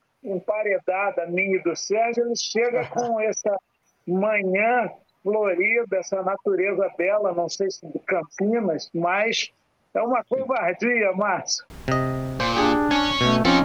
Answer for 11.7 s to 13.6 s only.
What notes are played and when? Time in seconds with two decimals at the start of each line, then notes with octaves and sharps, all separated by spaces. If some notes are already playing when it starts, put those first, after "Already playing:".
11.88 C3 D#5
12.40 A#2 C5
12.56 D4 G4 G#4
12.91 C#4 C#5 G#5
13.21 B2 A3
13.45 F3 C4 C#4 D#4 A4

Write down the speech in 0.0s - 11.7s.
emparedada minha e do Sérgio, ele chega com essa manhã florida, essa natureza bela, não sei se de Campinas, mas é uma covardia, Márcio.